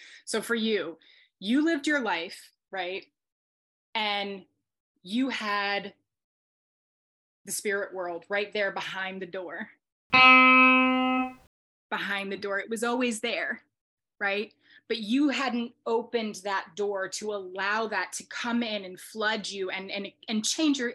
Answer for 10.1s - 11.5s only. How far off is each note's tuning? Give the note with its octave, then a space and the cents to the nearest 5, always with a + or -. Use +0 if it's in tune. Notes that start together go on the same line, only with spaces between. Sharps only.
C4 -30